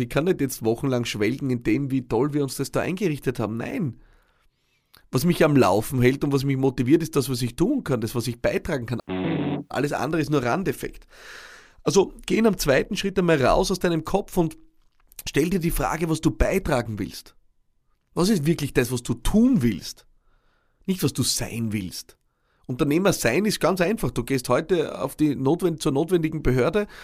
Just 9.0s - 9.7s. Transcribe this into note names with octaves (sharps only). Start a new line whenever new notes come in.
F#2
E3
D3